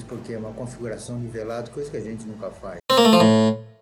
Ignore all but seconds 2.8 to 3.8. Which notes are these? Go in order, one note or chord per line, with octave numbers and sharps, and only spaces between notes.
C4
A#3
A3
F3
A2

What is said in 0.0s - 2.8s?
porque é uma configuração nivelada, coisa que a gente nunca faz.